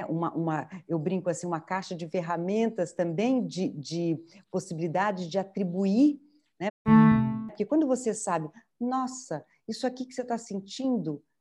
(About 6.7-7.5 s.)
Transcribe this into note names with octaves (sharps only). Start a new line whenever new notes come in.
D#3 A3
C3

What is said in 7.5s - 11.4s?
porque quando você sabe, nossa, isso aqui que você está sentindo,